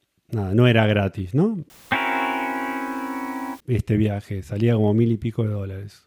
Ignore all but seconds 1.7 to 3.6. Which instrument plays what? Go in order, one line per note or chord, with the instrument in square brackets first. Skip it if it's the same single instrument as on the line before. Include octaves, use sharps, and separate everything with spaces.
[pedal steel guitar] C4 C#4 E4 F#4 A#4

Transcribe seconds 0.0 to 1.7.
nada, no era gratis, ¿no?